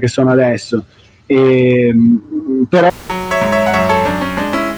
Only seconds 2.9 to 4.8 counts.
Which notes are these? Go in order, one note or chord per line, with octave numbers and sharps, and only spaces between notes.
F#3
C#5 E5
G#2
C#5 E5
F#5
F#2 C#5 E5
A4 C#5
F#2 D4
C#4
G#3 D4
C#4 E4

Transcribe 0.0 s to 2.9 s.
che sono adesso. E, però